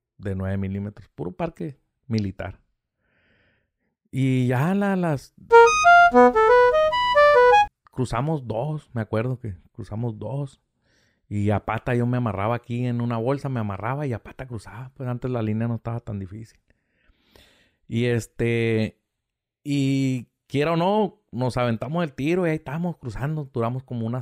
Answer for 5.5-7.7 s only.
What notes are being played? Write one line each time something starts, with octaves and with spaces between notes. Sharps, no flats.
A#4
D#6
F5
B3
A4
B4
D#5
B5
D5
B4
G#5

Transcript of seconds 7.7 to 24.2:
cruzamos dos, me acuerdo que cruzamos dos. Y a pata yo me amarraba aquí en una bolsa, me amarraba y a pata cruzaba, pues antes la línea no estaba tan difícil. Y este, y quiera o no, nos aventamos el tiro y ahí estábamos cruzando, duramos como una